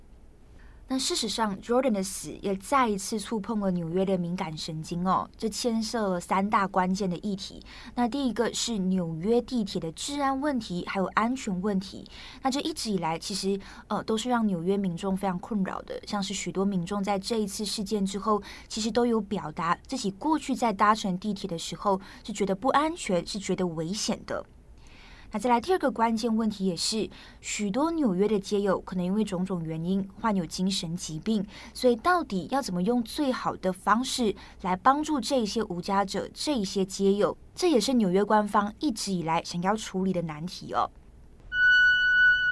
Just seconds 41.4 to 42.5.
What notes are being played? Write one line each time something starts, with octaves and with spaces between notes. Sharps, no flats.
F#6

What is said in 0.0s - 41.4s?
那事实上，Jordan 的死也再一次触碰了纽约的敏感神经哦。这牵涉了三大关键的议题。那第一个是纽约地铁的治安问题，还有安全问题。那这一直以来，其实呃都是让纽约民众非常困扰的。像是许多民众在这一次事件之后，其实都有表达自己过去在搭乘地铁的时候是觉得不安全，是觉得危险的。那再来第二个关键问题，也是许多纽约的街友可能因为种种原因患有精神疾病，所以到底要怎么用最好的方式来帮助这些无家者、这些街友，这也是纽约官方一直以来想要处理的难题哦。